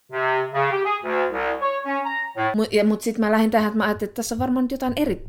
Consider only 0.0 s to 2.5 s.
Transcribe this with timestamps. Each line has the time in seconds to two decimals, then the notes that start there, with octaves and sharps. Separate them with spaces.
0.12 C3
0.54 C#3
0.71 G4
0.85 G#4
1.04 D2
1.32 C2
1.62 C#5
1.86 C#4
2.05 A#5
2.37 A2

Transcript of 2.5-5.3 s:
Ja, mutta sitten mä lähdin tähän, että mä ajattelin, että tässä on varmaan jotain eri,